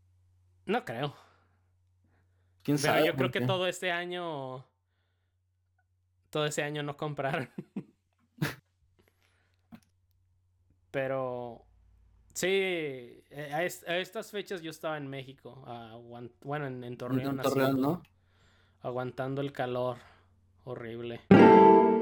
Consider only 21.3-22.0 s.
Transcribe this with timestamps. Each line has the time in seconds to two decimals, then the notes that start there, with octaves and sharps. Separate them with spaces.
21.31 G3
21.34 C#4
21.37 E4
21.39 A#3
21.42 A4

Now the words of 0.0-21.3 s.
No creo. ¿Quién sabe? yo creo que todo este año. Todo ese año no compraron. Pero Sí, eh, a, estas fechas yo estaba en México, bueno, en, Torreón, aguantando el calor horrible.